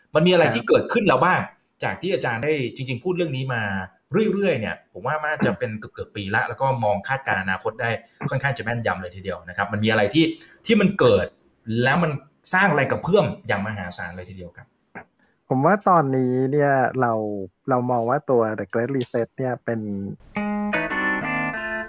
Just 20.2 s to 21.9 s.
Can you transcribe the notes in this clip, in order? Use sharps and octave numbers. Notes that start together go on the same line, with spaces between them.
G#3
E3 A3 D#4 B4 C#5 D#5
G3 C4 D4 D#4 F#4 A4
D#3 A#3 C4 D4
A3 F4